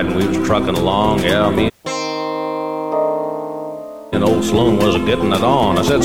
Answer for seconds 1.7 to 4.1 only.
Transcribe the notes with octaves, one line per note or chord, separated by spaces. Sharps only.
D#3 C4
A3 D4 D#4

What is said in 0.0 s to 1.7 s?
and we was trucking along. Yeah, me